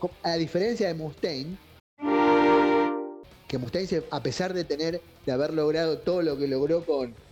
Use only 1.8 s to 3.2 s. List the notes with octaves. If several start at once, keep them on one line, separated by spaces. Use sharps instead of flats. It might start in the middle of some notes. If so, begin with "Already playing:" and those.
D4 F4 G4 A#4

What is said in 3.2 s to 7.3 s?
que Mustaine, a pesar de tener, de haber logrado todo lo que logró con,